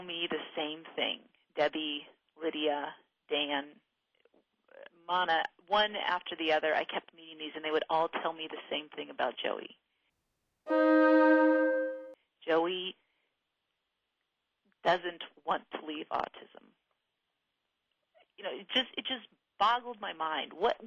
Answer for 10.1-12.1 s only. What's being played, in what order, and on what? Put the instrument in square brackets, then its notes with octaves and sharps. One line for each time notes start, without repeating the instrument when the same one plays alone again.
[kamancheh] D#4 [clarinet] C5